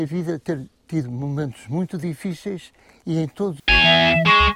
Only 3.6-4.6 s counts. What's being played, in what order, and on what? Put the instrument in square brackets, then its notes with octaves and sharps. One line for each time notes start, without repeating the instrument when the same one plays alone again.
[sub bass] G#1 [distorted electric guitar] E2 G#5 [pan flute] F#4 [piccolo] F7
[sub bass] E3 [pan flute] E5
[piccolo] E7
[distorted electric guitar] G#3 [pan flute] C#6 [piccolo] E7
[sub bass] C#2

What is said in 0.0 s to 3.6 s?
vida, ter tido momentos muito difíceis e em todos